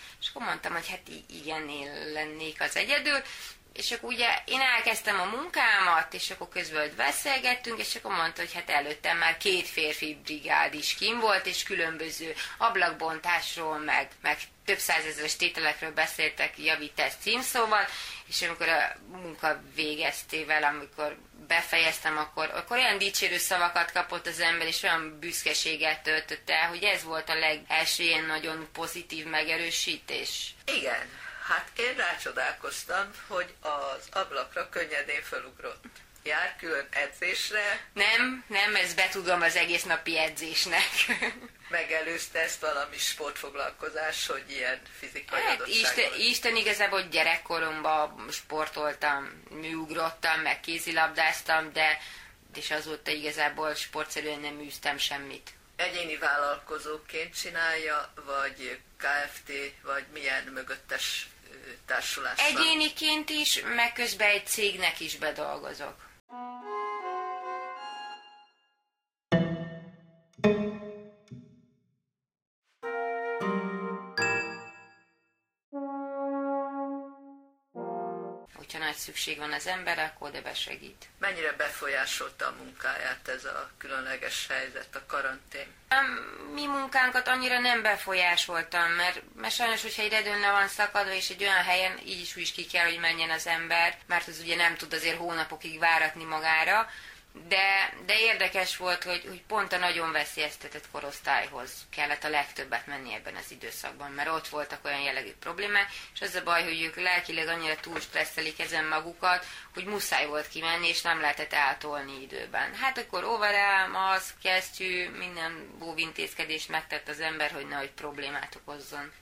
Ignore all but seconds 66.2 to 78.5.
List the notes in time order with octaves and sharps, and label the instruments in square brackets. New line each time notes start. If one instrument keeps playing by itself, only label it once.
[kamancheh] B3
G#4 C6
F#4 C5
F#4 C5
G#5 F6
[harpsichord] E3
G#3
[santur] C4 F5 [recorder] A#4
[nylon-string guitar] F#3 G3 A#3 [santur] D5 D#5 C6
[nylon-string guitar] A2 F3 [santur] G3 E4 [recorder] A#4 [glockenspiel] G#6 E7
[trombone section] C#4
F3 G3 A#3